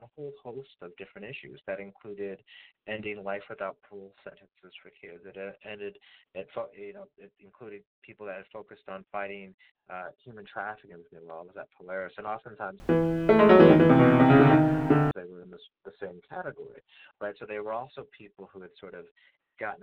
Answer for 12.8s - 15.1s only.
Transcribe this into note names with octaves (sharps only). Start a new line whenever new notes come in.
E3
A3
G#3
F#3
E3
D#3
E3
C3
B2
C3
C#3
D3
D#3
D3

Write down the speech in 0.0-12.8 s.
a whole host of different issues that included ending life without parole sentences for kids. It uh, ended, it, you know, it included people that had focused on fighting uh, human trafficking within laws at Polaris, and oftentimes